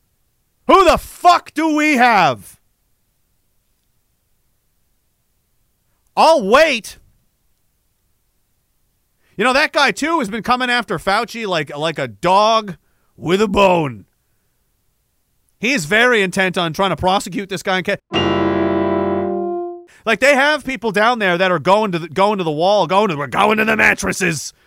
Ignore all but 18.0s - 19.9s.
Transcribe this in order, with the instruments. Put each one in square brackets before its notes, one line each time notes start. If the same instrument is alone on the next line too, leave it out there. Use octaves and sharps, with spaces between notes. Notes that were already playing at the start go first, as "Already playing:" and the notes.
[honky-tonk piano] F#1 F7 [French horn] G3 [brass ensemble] E4 [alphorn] F4